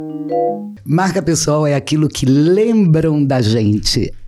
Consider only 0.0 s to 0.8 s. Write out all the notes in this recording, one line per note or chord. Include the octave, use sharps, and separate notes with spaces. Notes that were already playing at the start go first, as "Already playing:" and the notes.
Already playing: D#3
D4
F4 B4 D5 F5
G#3